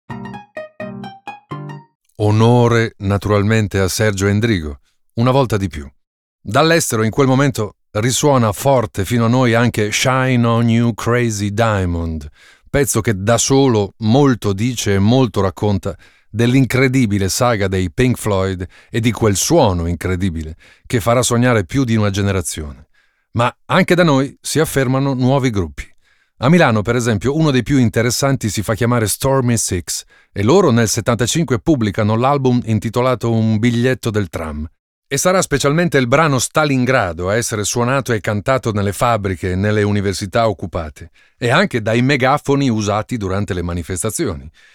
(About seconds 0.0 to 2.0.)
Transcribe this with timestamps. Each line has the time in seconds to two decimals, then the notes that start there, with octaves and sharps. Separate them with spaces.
0.10 C2 A#2 G3 A#5
0.25 A#5
0.34 G#5
0.57 D#5
0.80 C2 A#2 G3 D#5
1.04 G5
1.27 G#5
1.51 D3 G3 D4 F4 C6
1.69 A#5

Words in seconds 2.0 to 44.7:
Onore naturalmente a Sergio Endrigo, una volta di più. Dall'estero in quel momento risuona forte fino a noi anche Shine on You Crazy Diamond, pezzo che da solo molto dice e molto racconta dell'incredibile saga dei Pink Floyd e di quel suono incredibile che farà sognare più di una generazione. Ma anche da noi si affermano nuovi gruppi. A Milano, per esempio, uno dei più interessanti si fa chiamare Stormy Six e loro nel 75 pubblicano l'album intitolato Un biglietto del tram. E sarà specialmente il brano Stalingrado a essere suonato e cantato nelle fabbriche e nelle università occupate, e anche dai megafoni usati durante le manifestazioni.